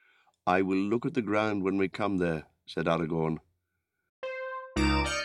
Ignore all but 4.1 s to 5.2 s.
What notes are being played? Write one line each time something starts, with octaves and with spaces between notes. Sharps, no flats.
C5
C#2 D#4 A#5 D6 D7 E7
D5 D#5 F6 G6 C#7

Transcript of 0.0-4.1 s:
I will look at the ground when we come there, said Aragorn.